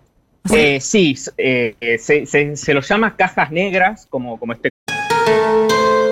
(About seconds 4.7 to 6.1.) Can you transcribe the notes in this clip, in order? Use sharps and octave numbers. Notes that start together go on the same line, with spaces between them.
G#5
A#4
A3
C5